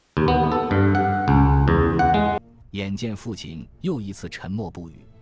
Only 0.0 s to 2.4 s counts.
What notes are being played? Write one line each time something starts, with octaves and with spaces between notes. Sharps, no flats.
D#2
B3
A4
G2
F#5
C#2
E2
F#5
G#3